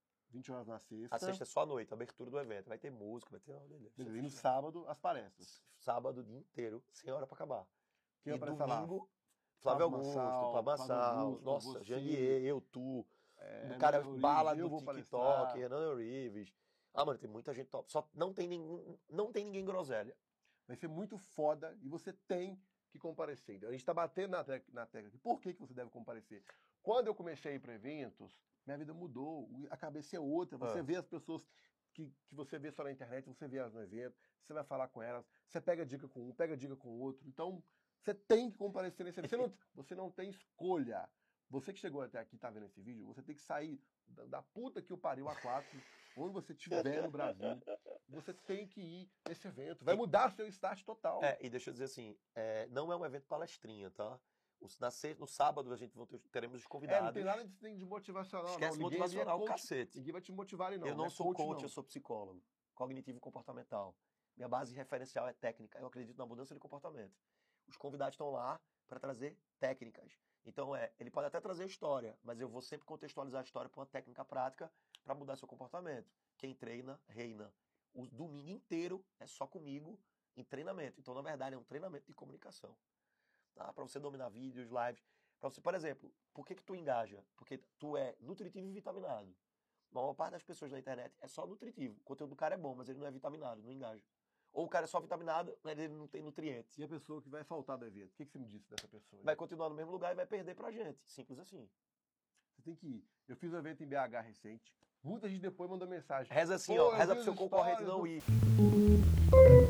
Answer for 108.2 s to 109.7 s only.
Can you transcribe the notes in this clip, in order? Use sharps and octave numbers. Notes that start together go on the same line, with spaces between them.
A2
A2
G#3
G#3
E2
E2
E2
E2 C5
C3 B4